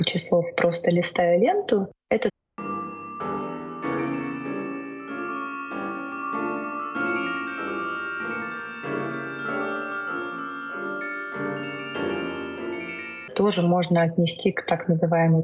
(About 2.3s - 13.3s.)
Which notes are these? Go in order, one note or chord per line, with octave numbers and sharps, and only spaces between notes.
G2 E3 A#3 D6
E2 E3 G3 D4 A4 E6
E2 C#3 E3 A#3 C#4 A6 C#7
A#6 D7
C#7 E7
E3 G3 C#4
E6
A3 C#4 F4 F6
D6
C#6
C#6
E3 G3 C#4 G4
D6
C#6
A3 D4 F4 A4
D6
E6
A2 F3 C#4 F4 C#5 F6
C#7 E7
D7 F7
A#6 D7
A#6
G6
F2 E3 G3 E6
D6
D6
E6
A2 E3 A#3 A#6 D7
C#7 E7
A6
G6
C#3 G3 A#3 C#4 E4
G6
F6
A3 D4 G4 C#5 E6
D6
D6
F6
F3 A#3 C#4 E6
E6
G3 D4 F4 C#5
A6 C#7
C#3 G3 A#3 D4
F7
C#7 E7
D7 F7
F2 E3 G3 A#3 C#4 E7 G7
D7 F7
F3 A#3 E4
C#7
D7
C#7 E7
A#6 D7
C#7 E7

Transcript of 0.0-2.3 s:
часов просто листая ленту, это